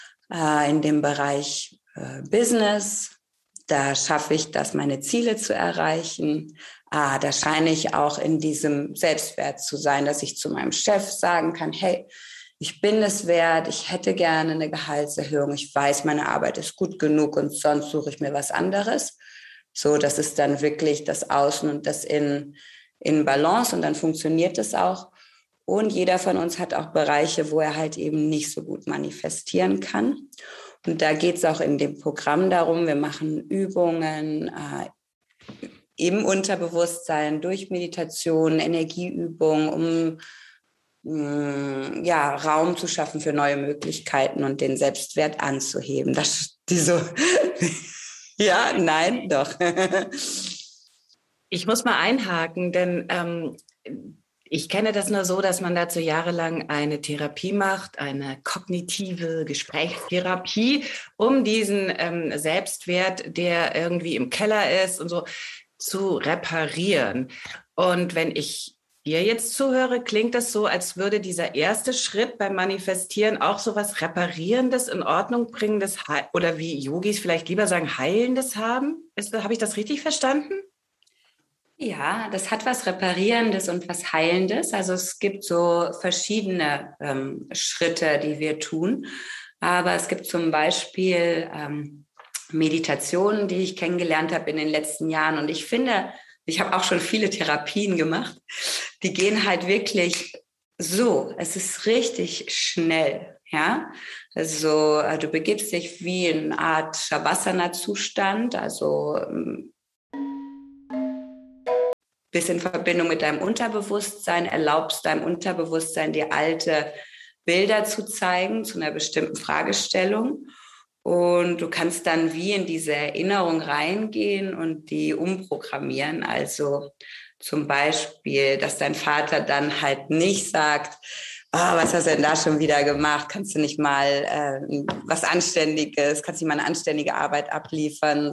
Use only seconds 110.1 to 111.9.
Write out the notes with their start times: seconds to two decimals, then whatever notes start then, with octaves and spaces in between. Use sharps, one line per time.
110.13 C#4
110.90 C4 D#5
111.66 B4 D#5 E5 F#5 B5